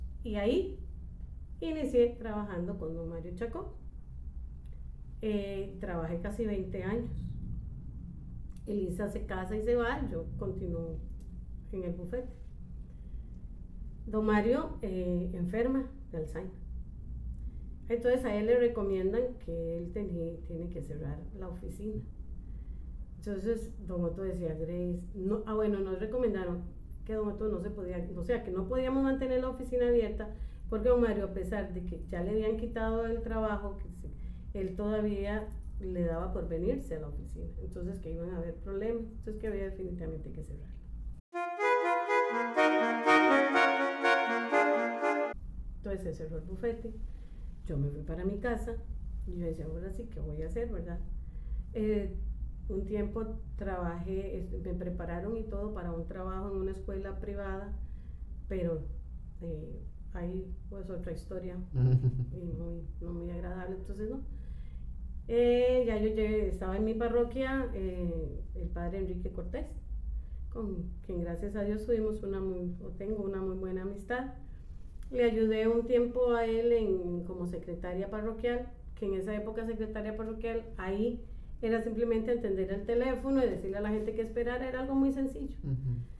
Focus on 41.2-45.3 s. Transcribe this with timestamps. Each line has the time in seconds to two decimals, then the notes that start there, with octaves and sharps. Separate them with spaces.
41.34 F4
41.59 G#4 B4
41.83 F4
42.08 G#4 B4
42.32 A#3
42.56 D#4 F#4 A#4 D#5
42.81 A#3
43.05 D#4 F#4 A#4 D#5
43.30 C#4
43.54 F4 A#4 C#5 F#5
43.79 C#4
44.03 F4 A#4 C#5 F#5
44.28 A#3
44.51 D4 F4 G#4
44.76 A#3
45.01 D4 F4 G#4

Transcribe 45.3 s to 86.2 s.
Entonces se cerró el bufete, yo me fui para mi casa y yo decía, ahora sí, ¿qué voy a hacer, verdad? Eh, un tiempo trabajé, este, me prepararon y todo para un trabajo en una escuela privada, pero eh, ahí pues otra historia y muy, no muy agradable, entonces no. Eh, ya yo llegué, estaba en mi parroquia, eh, el padre Enrique Cortés, con quien gracias a Dios tuvimos una muy, o tengo una muy buena amistad. Le ayudé un tiempo a él en, como secretaria parroquial, que en esa época secretaria parroquial, ahí era simplemente atender el teléfono y decirle a la gente que esperara, era algo muy sencillo.